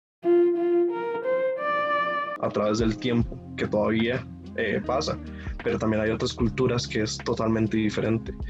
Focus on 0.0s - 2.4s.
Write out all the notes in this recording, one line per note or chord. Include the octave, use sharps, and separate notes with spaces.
F4
F4
A#4
C5
D5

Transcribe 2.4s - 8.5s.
A través del tiempo, que todavía pasa, pero también hay otras culturas que es totalmente diferente.